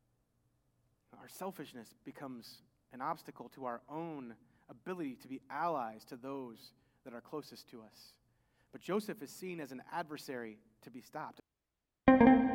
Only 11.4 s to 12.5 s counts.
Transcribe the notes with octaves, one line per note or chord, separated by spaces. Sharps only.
C4
A#3
C4